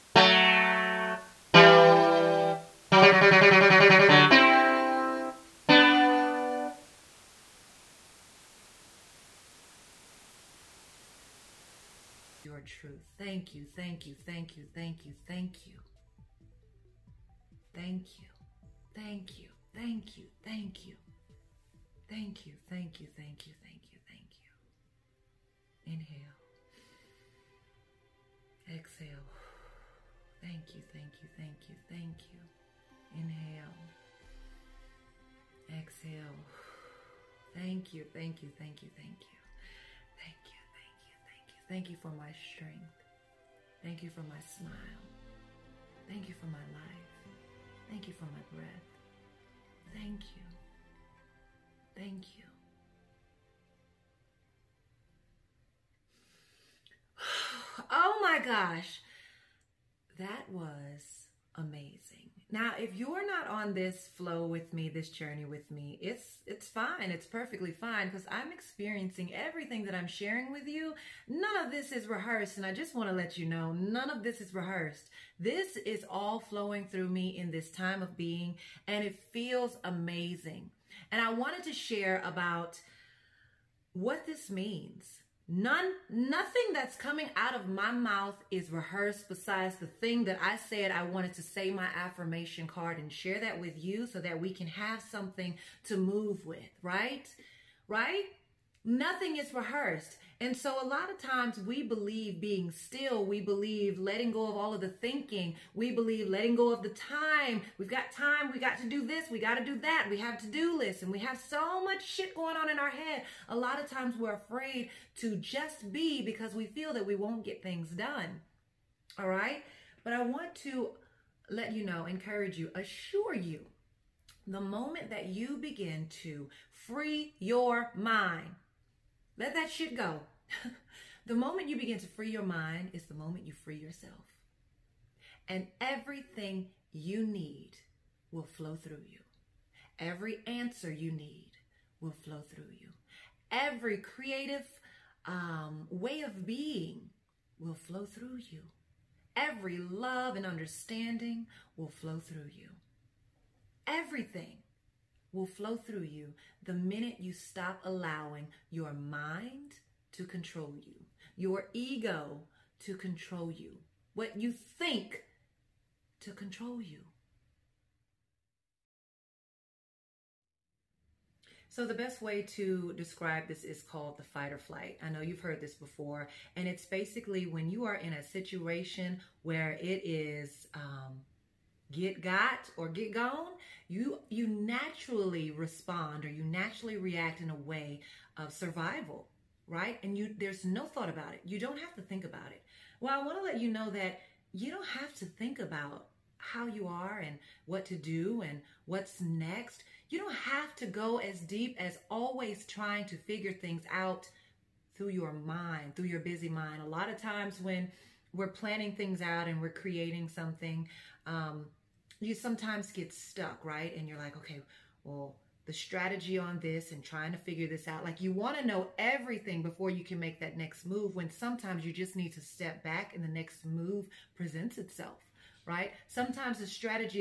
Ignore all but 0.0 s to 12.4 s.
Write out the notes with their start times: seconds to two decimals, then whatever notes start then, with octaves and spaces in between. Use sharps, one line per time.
0.16 F#3 A3
1.54 E3 G3
2.92 F#3
3.02 G3
3.12 F#3
3.21 G3
3.31 F#3
3.41 G3
3.51 F#3
3.61 G3
3.70 F#3
3.80 G3
3.90 F#3
3.99 G3
4.09 D3 F#3
4.31 C4 E4
5.69 B3 D4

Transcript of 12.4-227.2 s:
your truth. Thank you, thank you, thank you, thank you, thank you. Thank you, thank you, thank you, thank you. Thank you, thank you, thank you, thank you, thank you. Inhale. Exhale. Thank you, thank you, thank you, thank you. Inhale. Exhale. Thank you, thank you, thank you, thank you. Thank you, thank you, thank you. Thank you for my strength. Thank you for my smile. Thank you for my life. Thank you for my breath. Thank you. Thank you. Oh my gosh. That was amazing. Now, if you're not on this flow with me, this journey with me, it's it's fine. It's perfectly fine because I'm experiencing everything that I'm sharing with you. None of this is rehearsed and I just want to let you know none of this is rehearsed. This is all flowing through me in this time of being and it feels amazing. And I wanted to share about what this means None, nothing that's coming out of my mouth is rehearsed besides the thing that I said I wanted to say my affirmation card and share that with you so that we can have something to move with, right? Right? Nothing is rehearsed. And so a lot of times we believe being still, we believe letting go of all of the thinking, we believe letting go of the time. We've got time, we got to do this, we got to do that, we have to-do lists, and we have so much shit going on in our head. A lot of times we're afraid to just be because we feel that we won't get things done. All right? But I want to let you know, encourage you, assure you, the moment that you begin to free your mind, let that shit go. the moment you begin to free your mind is the moment you free yourself. And everything you need will flow through you. Every answer you need will flow through you. Every creative um, way of being will flow through you. Every love and understanding will flow through you. Everything will flow through you the minute you stop allowing your mind to control you, your ego to control you, what you think to control you. So, the best way to describe this is called the fight or flight. I know you've heard this before, and it's basically when you are in a situation where it is um, get got or get gone, you you naturally respond or you naturally react in a way of survival, right? And you there's no thought about it. You don't have to think about it. Well, I want to let you know that you don't have to think about how you are and what to do and what's next. You don't have to go as deep as always trying to figure things out through your mind, through your busy mind. A lot of times when we're planning things out and we're creating something, um, you sometimes get stuck, right? And you're like, okay, well, the strategy on this and trying to figure this out. Like you want to know everything before you can make that next move when sometimes you just need to step back and the next move presents itself right? Sometimes the strategy